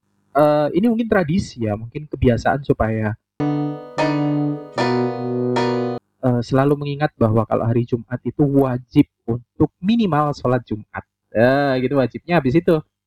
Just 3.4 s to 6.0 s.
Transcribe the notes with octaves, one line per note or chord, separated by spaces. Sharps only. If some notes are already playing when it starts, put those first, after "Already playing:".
Already playing: D3 B3 D#4 D5
D3 B3 D#4 G#4 D5
B2 B3 F4 A#4 D5
B2
B3 F4 A#4 D5